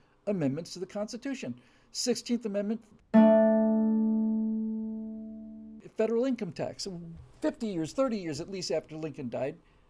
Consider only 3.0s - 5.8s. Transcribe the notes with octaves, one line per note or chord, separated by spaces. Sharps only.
A3 D4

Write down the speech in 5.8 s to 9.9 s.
federal income tax, 50 years, 30 years at least after Lincoln died.